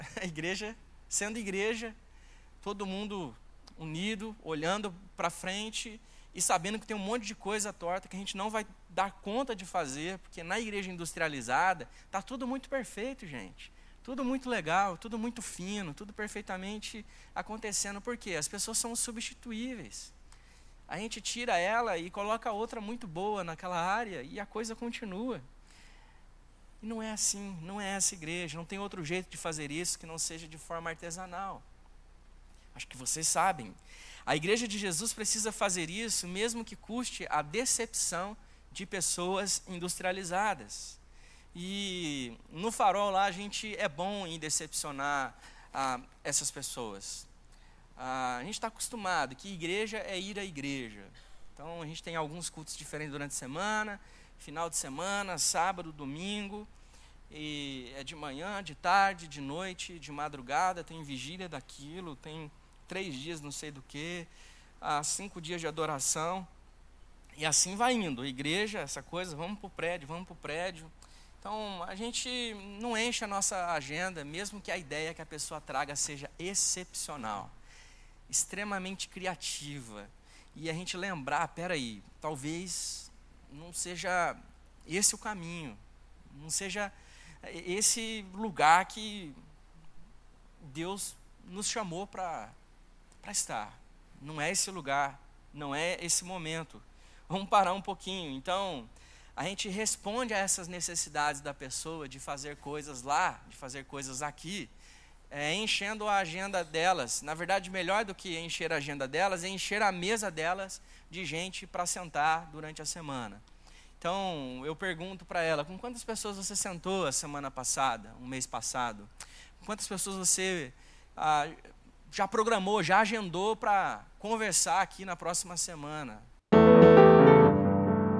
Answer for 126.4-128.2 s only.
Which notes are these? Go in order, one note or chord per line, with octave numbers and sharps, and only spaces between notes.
E2 A3
B3
E2
A3
E3 G4
C#3
A4
G2
G2
A3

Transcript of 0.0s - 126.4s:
A igreja, sendo igreja, todo mundo unido, olhando para frente e sabendo que tem um monte de coisa torta que a gente não vai dar conta de fazer, porque na igreja industrializada está tudo muito perfeito, gente. Tudo muito legal, tudo muito fino, tudo perfeitamente acontecendo. Por quê? As pessoas são substituíveis. A gente tira ela e coloca outra muito boa naquela área e a coisa continua. E não é assim, não é essa igreja, não tem outro jeito de fazer isso que não seja de forma artesanal. Acho que vocês sabem. A igreja de Jesus precisa fazer isso, mesmo que custe a decepção de pessoas industrializadas. E no farol lá a gente é bom em decepcionar ah, essas pessoas. Ah, a gente está acostumado que igreja é ir à igreja. Então a gente tem alguns cultos diferentes durante a semana, final de semana, sábado, domingo. E é de manhã, de tarde, de noite, de madrugada, tem vigília daquilo, tem três dias não sei do que, ah, cinco dias de adoração. E assim vai indo. Igreja, essa coisa, vamos para o prédio, vamos para o prédio. Então, a gente não enche a nossa agenda, mesmo que a ideia que a pessoa traga seja excepcional, extremamente criativa. E a gente lembrar, peraí, talvez não seja esse o caminho, não seja esse lugar que Deus nos chamou para estar. Não é esse lugar, não é esse momento. Vamos parar um pouquinho. Então, a gente responde a essas necessidades da pessoa de fazer coisas lá, de fazer coisas aqui, é, enchendo a agenda delas. Na verdade, melhor do que encher a agenda delas é encher a mesa delas de gente para sentar durante a semana. Então, eu pergunto para ela: com quantas pessoas você sentou a semana passada, um mês passado? Com quantas pessoas você ah, já programou, já agendou para conversar aqui na próxima semana,